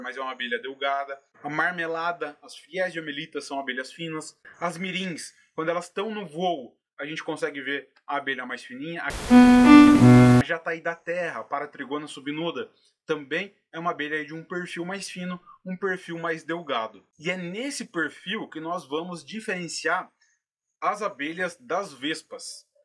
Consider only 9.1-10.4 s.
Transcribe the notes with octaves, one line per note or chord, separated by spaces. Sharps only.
B3
D4
B2